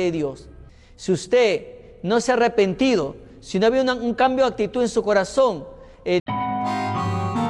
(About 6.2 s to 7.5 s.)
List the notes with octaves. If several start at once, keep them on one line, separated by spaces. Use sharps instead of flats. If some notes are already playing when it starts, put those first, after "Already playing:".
G#2 G#3 C4 D#5 F#5 B5
D#4 F4 G4
G2 F3 F#3 G#3 G4 C#6 D#6
D#3 A#3 A4 A#4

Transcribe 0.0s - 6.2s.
de Dios. Si usted no se ha arrepentido, si no había un cambio de actitud en su corazón, eh,